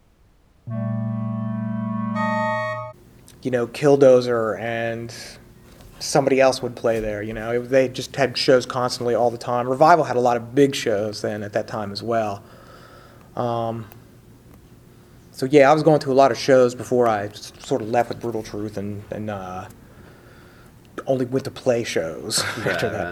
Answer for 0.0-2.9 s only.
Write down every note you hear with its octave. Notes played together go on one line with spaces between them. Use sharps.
A#2 G3 A3
D#5 A5 C#6